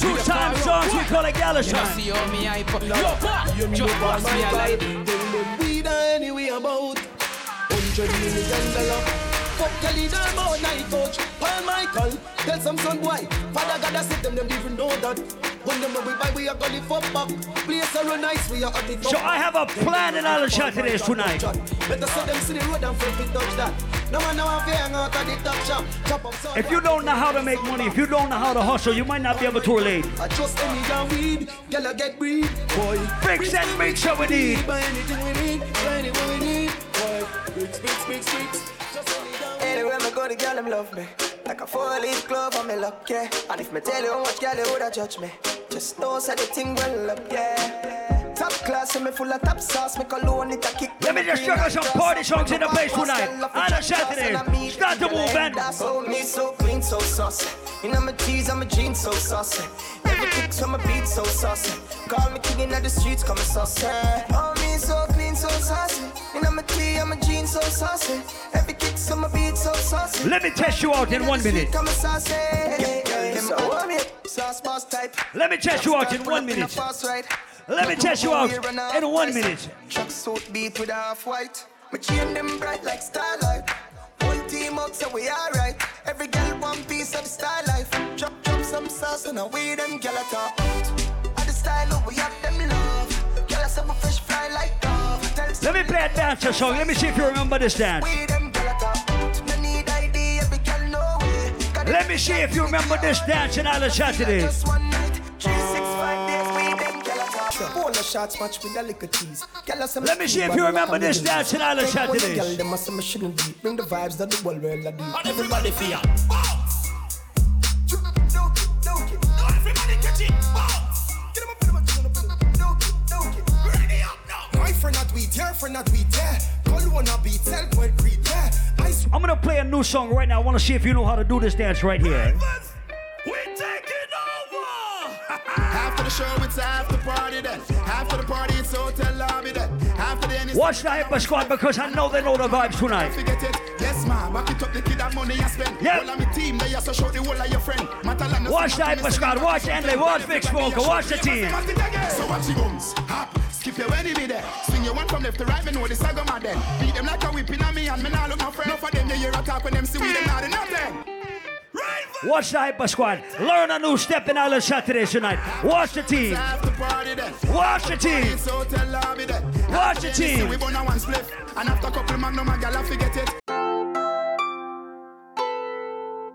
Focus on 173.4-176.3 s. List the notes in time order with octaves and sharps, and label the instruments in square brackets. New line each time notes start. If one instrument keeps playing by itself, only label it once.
[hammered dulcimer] F3 C4 F4 [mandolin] A4
[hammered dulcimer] C4 [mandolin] E5
[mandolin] D6
A4 B4